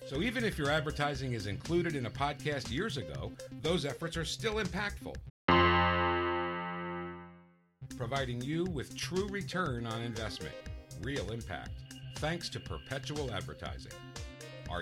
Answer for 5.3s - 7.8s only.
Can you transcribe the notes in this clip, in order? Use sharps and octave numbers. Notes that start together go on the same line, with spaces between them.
F2 C6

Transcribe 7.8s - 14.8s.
providing you with true return on investment. Real impact. thanks to perpetual advertising. Are